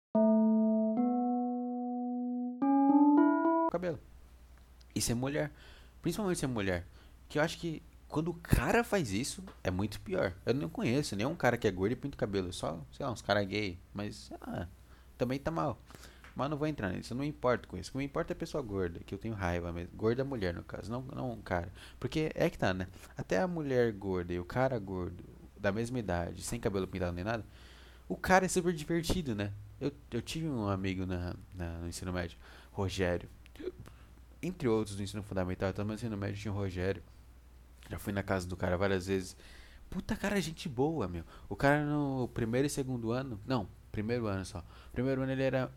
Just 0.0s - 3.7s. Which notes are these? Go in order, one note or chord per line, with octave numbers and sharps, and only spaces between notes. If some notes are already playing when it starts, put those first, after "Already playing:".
A3
B3
C#4
D4
E4
E4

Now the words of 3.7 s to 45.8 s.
cabelo. E ser mulher. Principalmente ser mulher. Que eu acho que quando o cara faz isso, é muito pior. Eu não conheço nenhum cara que é gordo e pinta o cabelo. Só, sei lá, uns caras gay. Mas, também tá mal. Mas não vou entrar nisso, eu não importo com isso. O que me importa é a pessoa gorda, que eu tenho raiva mesmo. Gorda é mulher, no caso, não, não um cara. Porque é que tá, né? Até a mulher gorda e o cara gordo, da mesma idade, sem cabelo pintado nem nada, o cara é super divertido, né? Eu, eu tive um amigo na, na, no ensino médio, Rogério. Entre outros no ensino fundamental, também no ensino médio tinha o Rogério. Já fui na casa do cara várias vezes. Puta cara, gente boa, meu. O cara no primeiro e segundo ano. Não, primeiro ano só. Primeiro ano ele era